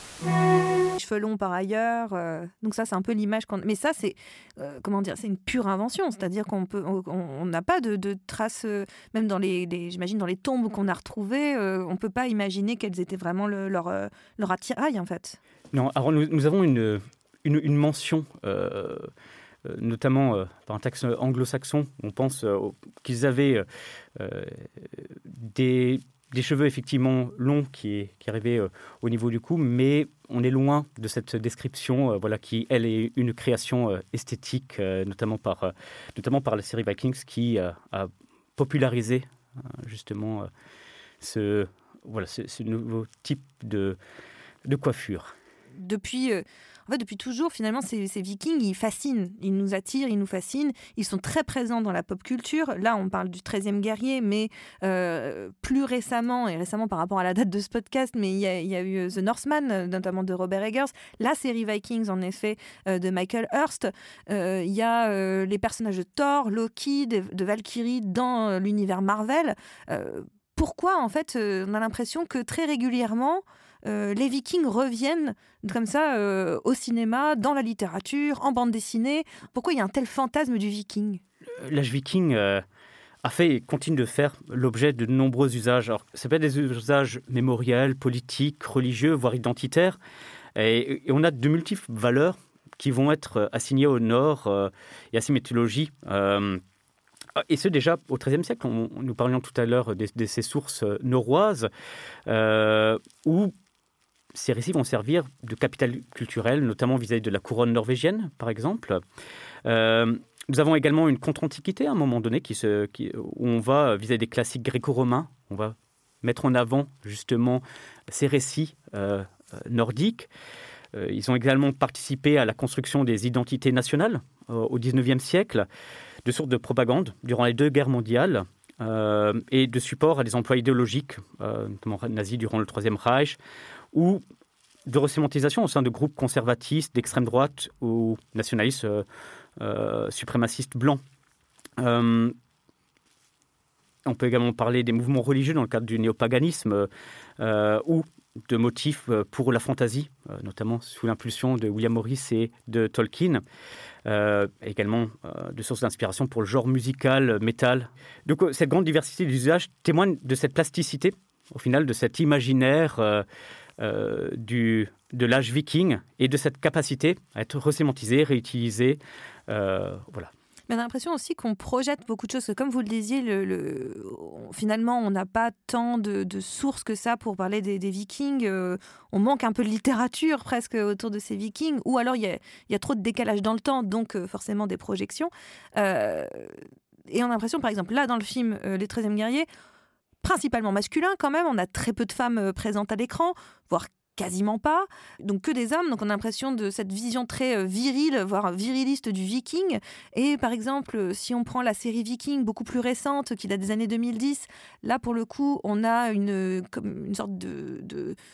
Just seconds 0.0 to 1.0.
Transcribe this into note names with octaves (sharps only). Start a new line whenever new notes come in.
E3 F#4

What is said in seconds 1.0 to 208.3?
cheveux longs par ailleurs. Euh. donc ça, c'est un peu l'image qu'on... Mais ça, c'est, euh, comment dire, c'est une pure invention, c'est-à-dire qu'on peut, on n'a pas de, traces, même dans les, j'imagine, dans les tombes qu'on a retrouvées, on peut pas imaginer quelles étaient vraiment leur, leur attirail, en fait. Non, alors nous, nous avons une, une, une mention euh, notamment euh, par un texte anglo-saxon, on pense euh, qu'ils avaient des, cheveux effectivement longs qui, arrivaient au niveau du cou, mais on est loin de cette description, voilà, qui elle est une création esthétique, notamment par, notamment par la série Vikings, qui a popularisé justement ce, voilà, ce, nouveau type de coiffure. Depuis en fait, depuis toujours, finalement, ces, vikings, ils fascinent, ils nous attirent, ils nous fascinent, ils sont très présents dans la pop culture. Là, on parle du 13e guerrier, mais euh, plus récemment, et récemment par rapport à la date de ce podcast, mais il y a, eu The Northman, notamment de Robert Eggers, la série Vikings, en effet, euh, de Michael Hurst. Euh, il y a les personnages de Thor, Loki, de, de Valkyrie dans l'univers Marvel. pourquoi, en fait, on a l'impression que très régulièrement, euh, les Vikings reviennent comme ça euh, au cinéma, dans la littérature, en bande dessinée. Pourquoi il y a un tel fantasme du Viking? L'âge Viking euh, a fait et continue de faire l'objet de nombreux usages. Alors, peut être des usages mémoriels, politiques, religieux, voire identitaires. Et, on a de multiples valeurs qui vont être assignées au Nord et à ces mythologies. Et ce déjà au XIIIe siècle, nous parlions tout à l'heure de, ces sources noroises, où ces récits vont servir de capital culturel, notamment vis-à-vis de la couronne norvégienne, par exemple. Euh, nous avons également une contre-antiquité à un moment donné où on va vis-à-vis des classiques gréco-romains, on va mettre en avant justement ces récits euh, nordiques. Euh, ils ont également participé à la construction des identités nationales au XIXe siècle, de sortes de propagande durant les deux guerres mondiales. et de support à des emplois idéologiques, notamment nazis durant le Troisième Reich, ou de resémantisation au sein de groupes conservatistes, d'extrême droite ou nationalistes euh, euh, suprémacistes blancs. Euh, on peut également parler des mouvements religieux dans le cadre du néopaganisme ou de motifs pour la fantaisie, notamment sous l'impulsion de William Morris et de Tolkien. également de sources d'inspiration pour le genre musical, métal. Donc cette grande diversité d'usages témoigne de cette plasticité, au final, de cet imaginaire euh, du, de l'âge viking et de cette capacité à être resémantisé, réutilisé. Euh, voilà. Mais on a l'impression aussi qu'on projette beaucoup de choses. Comme vous le disiez, le, finalement, on n'a pas tant de, sources que ça pour parler des, Vikings. Euh, on manque un peu de littérature presque autour de ces Vikings. Ou alors, il y a, trop de décalage dans le temps, donc forcément des projections. et on a l'impression, par exemple, là, dans le film Les 13e guerriers, principalement masculin quand même. On a très peu de femmes euh, présentes à l'écran, voire quasiment pas. Donc que des hommes. Donc on a l'impression de cette vision très euh, virile, voire viriliste du viking. Et par exemple, si on prend la série Viking beaucoup plus récente, qui date des années 2010, là pour le coup, on a une, une sorte de, de,